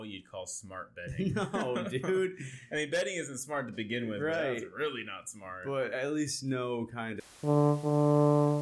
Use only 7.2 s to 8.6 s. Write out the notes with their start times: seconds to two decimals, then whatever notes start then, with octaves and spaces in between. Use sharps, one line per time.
7.44 D3
7.84 D3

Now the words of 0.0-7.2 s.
what you'd call smart betting. no, dude. I mean, betting isn't smart to begin with. Right. It's really not smart. But at least know kind